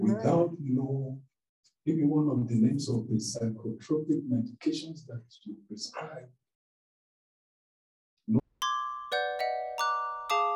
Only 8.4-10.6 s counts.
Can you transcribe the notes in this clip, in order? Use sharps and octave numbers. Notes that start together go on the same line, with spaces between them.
C6 D6 G#6
B4 D5 F#5 G6
D#5 E5 F#5
A#5 D6 F#6
G#4 F5 A5 D6 D#6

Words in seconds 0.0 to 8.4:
without no, maybe one of the names of the psychotropic medications that you prescribe. No